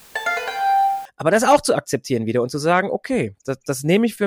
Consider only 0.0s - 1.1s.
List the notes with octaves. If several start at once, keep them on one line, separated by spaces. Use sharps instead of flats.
A5
F5
B4
G5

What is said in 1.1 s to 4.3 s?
Aber das auch zu akzeptieren wieder und zu sagen, okay, das, das nehme ich für